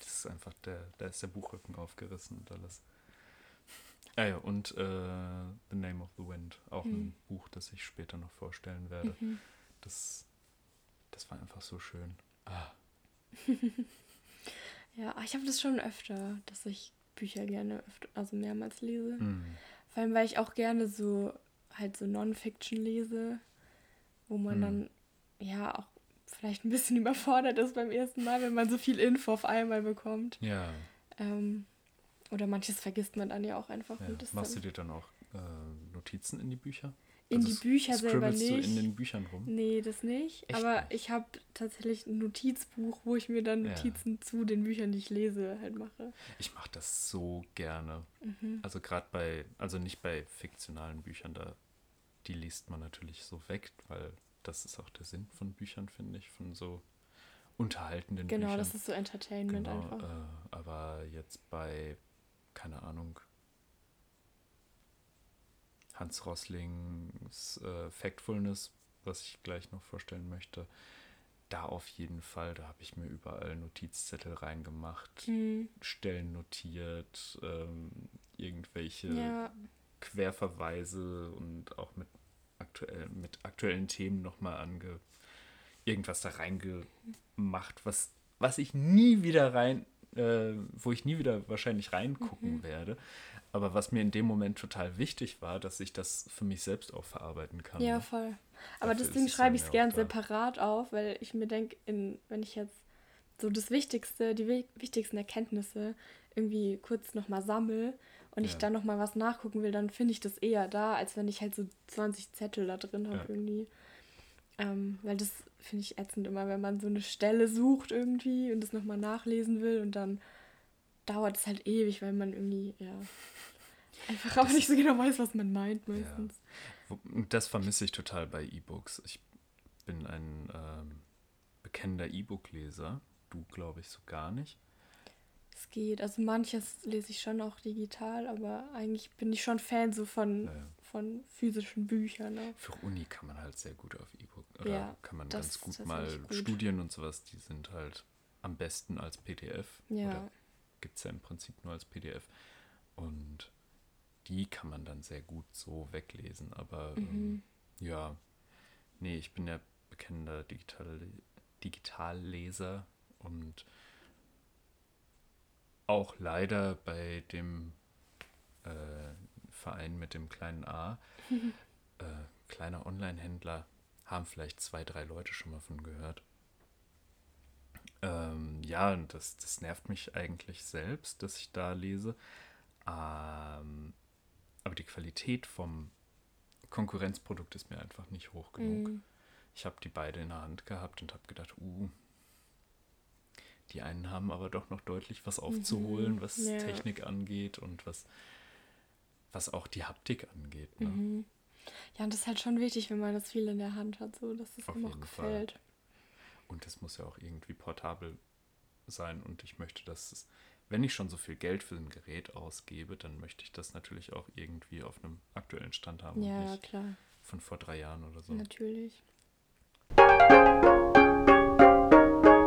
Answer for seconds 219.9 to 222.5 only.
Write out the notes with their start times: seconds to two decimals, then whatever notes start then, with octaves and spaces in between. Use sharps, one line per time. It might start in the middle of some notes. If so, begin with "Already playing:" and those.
219.98 G4 A#4 C#5 G#5
220.09 G5
220.20 F5
220.30 C#4 G#4 C5 G5
220.46 G#5
220.63 F4 A#4 C#5
220.95 C#4 G#4 C#5 G5
221.27 C#4 G4 C#5
221.59 C#4 G4 C5 F5
221.91 D#4 A#4 C#5
222.24 D#4 G#4 C#5